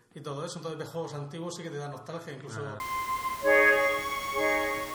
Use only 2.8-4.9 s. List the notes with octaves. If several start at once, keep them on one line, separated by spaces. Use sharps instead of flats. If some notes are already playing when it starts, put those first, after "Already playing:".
Already playing: C6
D#4 G#4 C#5 C#6
D#4 G#4 C#5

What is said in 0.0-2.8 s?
y todo eso, entonces ves juegos antiguos sí que te da nostalgia, incluso